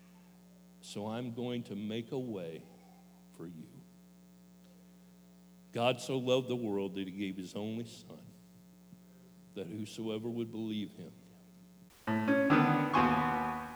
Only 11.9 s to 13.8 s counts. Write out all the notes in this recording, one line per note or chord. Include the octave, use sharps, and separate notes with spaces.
A2
C#4
D3 D#3 B3
D#2 B3 F#4 G#5 C6 C#6